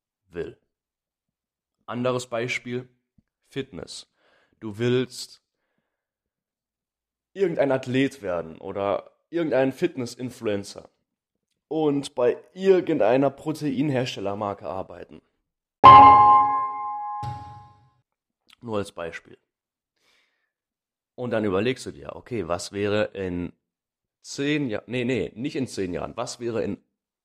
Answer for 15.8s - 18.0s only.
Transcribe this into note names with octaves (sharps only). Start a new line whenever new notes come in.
G#5 C6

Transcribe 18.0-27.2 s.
Nur als Beispiel. Und dann überlegst du dir, okay, was wäre in zehn Jahren, nee, nee, nicht in zehn Jahren, was wäre in